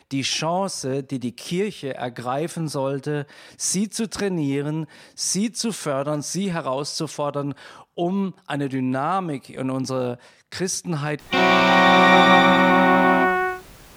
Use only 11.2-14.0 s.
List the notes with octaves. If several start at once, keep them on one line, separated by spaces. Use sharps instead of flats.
F#3 C4 E4 F#4 G5 D6 A#6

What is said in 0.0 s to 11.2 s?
die Chance, die die Kirche ergreifen sollte, sie zu trainieren, sie zu fördern, sie herauszufordern um eine Dynamik in unsere Christenheit